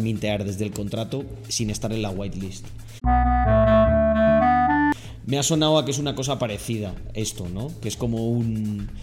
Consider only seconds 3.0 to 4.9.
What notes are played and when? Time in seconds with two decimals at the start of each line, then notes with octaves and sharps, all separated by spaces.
3.04 B1 B3
3.24 B3
3.45 A2 A3
3.66 A3
3.86 D2 A3
4.14 A3
4.27 D3
4.41 B3
4.68 D4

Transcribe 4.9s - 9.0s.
Me ha sonado a que es una cosa parecida esto, ¿no? Que es como un